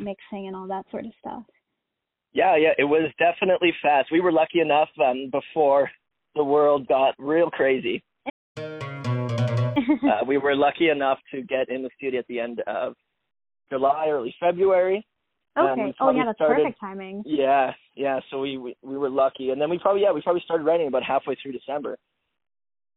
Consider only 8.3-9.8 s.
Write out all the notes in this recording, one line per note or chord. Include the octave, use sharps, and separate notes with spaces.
D#3
C#3
B2
A#2
B2
A#2
B2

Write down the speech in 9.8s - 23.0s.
Uh, we were lucky enough to get in the studio at the end of July, early February. um, okay. oh yeah, that's started- perfect timing. Yeah, yeah. So we, we we were lucky, and then we probably yeah we probably started writing about halfway through December.